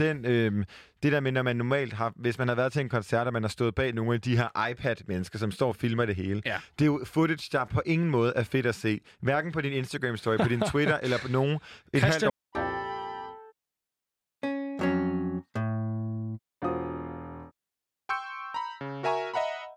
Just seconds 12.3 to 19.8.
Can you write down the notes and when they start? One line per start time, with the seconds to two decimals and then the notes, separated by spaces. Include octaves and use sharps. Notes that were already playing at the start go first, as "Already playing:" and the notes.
12.55 C2 F2 A#2 G4 A4 G5 B5 G6
14.43 C#4
14.79 F2 F#3 C#4
15.55 A2
16.62 E1 F4 F#4 C5 D#6
18.09 G5 C6 C#6 E6 G6 C#7
18.54 A#5 B5
18.81 C#3
19.03 F#4 A#4 E5 G#5 A#5 C#6
19.34 D#5 E5 F#5 A#5 B5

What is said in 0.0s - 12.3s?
den, øh, det der med, når man normalt har, hvis man har været til en koncert, og man har stået bag nogle af de her iPad-mennesker, som står og filmer det hele, ja. det er jo footage, der på ingen måde er fedt at se. Hverken på din Instagram-story, på din Twitter, eller på nogen et halvt Christian